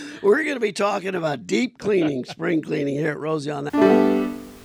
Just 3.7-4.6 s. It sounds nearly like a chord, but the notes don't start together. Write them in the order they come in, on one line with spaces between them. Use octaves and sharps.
D4 A3 G3 A4 B3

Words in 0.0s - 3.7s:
We're going to be talking about deep cleaning, spring cleaning here at Rosie on the